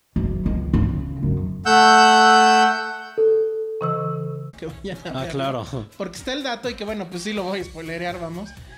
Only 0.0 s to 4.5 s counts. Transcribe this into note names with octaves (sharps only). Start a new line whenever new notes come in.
F#1
C#2
C#3
F#2
A3 F#5 E6 G6
A4
C#3 E3 E6